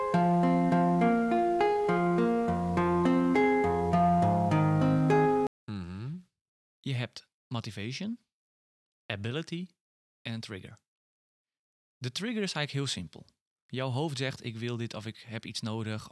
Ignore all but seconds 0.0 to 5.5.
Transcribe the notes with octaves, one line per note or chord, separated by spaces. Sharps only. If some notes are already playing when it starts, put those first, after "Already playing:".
Already playing: G#4 C5
F3
C4
F3
A#3
F4
G#4
F3
A#3
F2
F3
C4
G#4
F2
F3
G#2
D#3
C4
G#4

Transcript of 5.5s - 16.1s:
Mhm. Je hebt motivation, ability en een trigger. De trigger is eigenlijk heel simpel. Jouw hoofd zegt, ik wil dit of ik heb iets nodig.